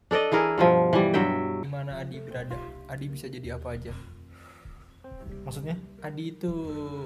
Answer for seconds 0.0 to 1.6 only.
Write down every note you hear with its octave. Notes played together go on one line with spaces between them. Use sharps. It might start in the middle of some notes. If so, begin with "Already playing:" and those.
D4 A4 D5 D#5
E3 E4 G#4 A#4
G2 B2 F3
E3 G3
G2 F#3 E5 G5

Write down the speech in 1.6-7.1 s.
mana Adi berada, Adi bisa jadi apa aja. Maksudnya? Adi itu